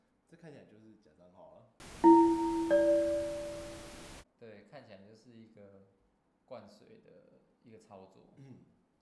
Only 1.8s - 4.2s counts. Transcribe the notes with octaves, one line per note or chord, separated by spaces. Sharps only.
E4
D5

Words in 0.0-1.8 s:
这看起来就是假账号啊。